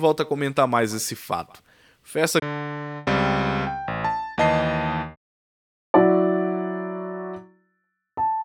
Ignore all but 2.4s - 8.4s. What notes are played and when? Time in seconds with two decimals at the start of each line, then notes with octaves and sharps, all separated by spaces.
2.42 D3
3.07 C#2 G3 C4
3.67 G5
3.88 A1
4.04 A5
4.38 D#2 E3 D#5 A5 C7
5.94 F#3 E4 F#4 D5
8.17 A5